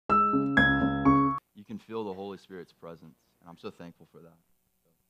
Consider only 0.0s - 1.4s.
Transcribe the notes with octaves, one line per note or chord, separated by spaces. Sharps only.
G#3 E6
C#3
C#2 G#6
C#2
C#3 C#6